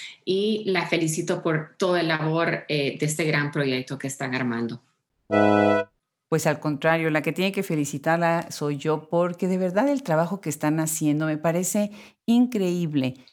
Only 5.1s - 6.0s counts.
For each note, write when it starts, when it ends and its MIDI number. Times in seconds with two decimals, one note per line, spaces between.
5.32 5.75 44
5.32 5.80 71
5.32 5.80 76